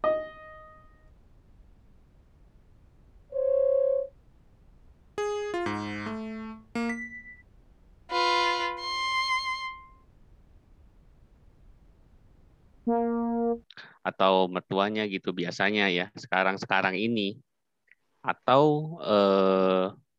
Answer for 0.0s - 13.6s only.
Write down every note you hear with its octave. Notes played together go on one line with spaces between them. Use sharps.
D#5
C5 C#5
G#4
F4
G#2
A3
A#3
B6
F4 B4
C6
A#3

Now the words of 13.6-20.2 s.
atau mertuanya gitu biasanya ya sekarang sekarang ini atau eh,